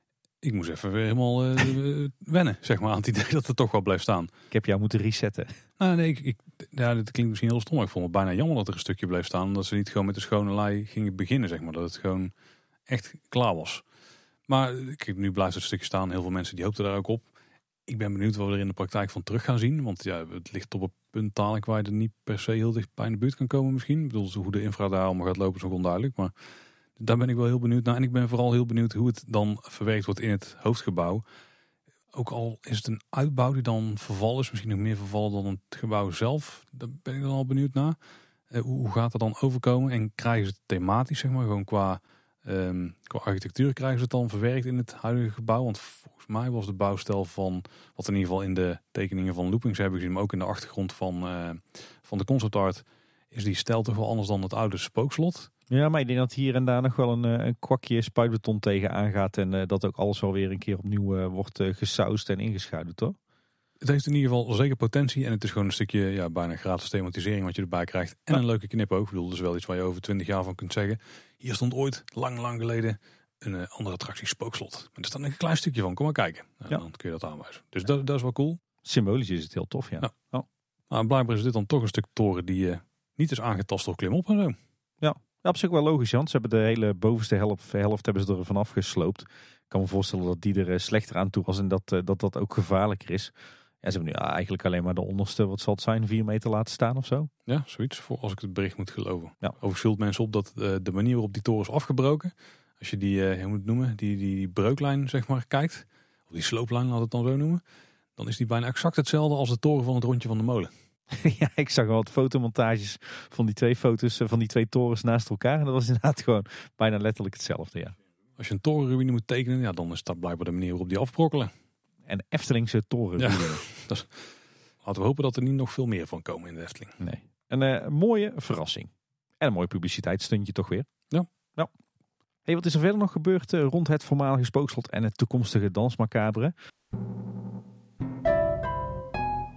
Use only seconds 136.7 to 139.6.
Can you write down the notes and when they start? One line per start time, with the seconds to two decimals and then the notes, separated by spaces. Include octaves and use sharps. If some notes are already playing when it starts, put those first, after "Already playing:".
136.93 A#2 F#3 G3
138.00 B2 E3 C4
138.25 F#1 B1 F#3 E4 D5 E5
138.63 C5 B5
139.14 F1 B2 G#5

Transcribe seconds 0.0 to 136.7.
ik moest even weer helemaal uh, wennen, zeg maar, aan het idee dat het toch wel blijft staan. Ik heb jou moeten resetten. Nou, nee, ik, ik, ja, dit klinkt misschien heel stom. Ik vond het bijna jammer dat er een stukje bleef staan. Omdat ze niet gewoon met de schone lei gingen beginnen, zeg maar. Dat het gewoon echt klaar was. Maar kijk, nu blijft het stukje staan. Heel veel mensen die hoopten daar ook op. Ik ben benieuwd wat we er in de praktijk van terug gaan zien. Want ja, het ligt op een punt dadelijk waar je er niet per se heel dicht bij in de buurt kan komen misschien. Ik bedoel, hoe de infra daar allemaal gaat lopen is nog onduidelijk. Maar daar ben ik wel heel benieuwd naar. En ik ben vooral heel benieuwd hoe het dan verwerkt wordt in het hoofdgebouw. Ook al is het een uitbouw die dan verval is, misschien nog meer vervallen dan het gebouw zelf. Daar ben ik dan al benieuwd naar. Eh, hoe gaat het dan overkomen? En krijgen ze het thematisch, zeg maar, gewoon qua, ehm, qua architectuur krijgen ze het dan verwerkt in het huidige gebouw? Want volgens mij was de bouwstijl van, wat in ieder geval in de tekeningen van Loopings hebben gezien, maar ook in de achtergrond van, uh, van de concept art, is die stijl toch wel anders dan het oude spookslot. Ja, maar ik denk dat hier en daar nog wel een, eh, een kwakje spuitbeton tegen aangaat. En uh, dat ook alles wel weer een keer opnieuw uh, wordt uh, gesausd en ingeschaduwd, toch? Het heeft in ieder geval zeker potentie. En het is gewoon een stukje ja, bijna gratis thematisering wat je erbij krijgt. En een leuke knip ook. Ik bedoel, dus wel iets waar je over twintig jaar van kunt zeggen. Hier stond ooit, lang, lang geleden, een andere attractie spookslot. Maar er staat een klein stukje van. Kom maar kijken. Nou, ja. Dan kun je dat aanwijzen. Dus dat, dat is wel cool. Symbolisch is het heel tof, ja. Ja. Oh. Maar blijkbaar is dit dan toch een stuk toren die eh, niet is aangetast door klimop en zo. Ja, op zich wel logisch, want ze hebben de hele bovenste helft, helft hebben ze er vanaf gesloopt. Ik kan me voorstellen dat die er eh, slechter aan toe was en dat, eh, dat dat ook gevaarlijker is. Ja, ze hebben nu eigenlijk alleen maar de onderste, wat zal het zijn, vier meter laten staan of zo. Ja, zoiets, voor als ik het bericht moet geloven. Ja. Overigens vult mensen op dat eh, de manier waarop die toren is afgebroken, als je die, hoe moet je het noemen, die, die, die breuklijn zeg maar kijkt, of die slooplijn laat het dan zo noemen, dan is die bijna exact hetzelfde als de toren van het rondje van de molen. ja, ik zag wel wat fotomontages van die twee foto's eh, van die twee torens naast elkaar. En dat was inderdaad gewoon bijna letterlijk hetzelfde, ja. Als je een torenruïne moet tekenen, ja, dan is dat blijkbaar de manier waarop die afbrokkelen. En Eftelingse toren. Ja. Laten we hopen dat er niet nog veel meer van komen in de Efteling. Nee. Een eh, mooie verrassing. En een mooi publiciteitsstuntje toch weer. Ja. Nou. Hey, wat is er verder nog gebeurd eh, rond het voormalige spookslot en het toekomstige Dans Macabre?